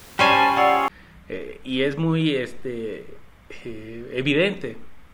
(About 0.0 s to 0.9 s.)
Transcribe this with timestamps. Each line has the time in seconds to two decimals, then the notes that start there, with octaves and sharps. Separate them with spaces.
0.19 G3 C#4 G4 C5 G#5 A5
0.56 F4 G#4 C#5 D5 F#5 E6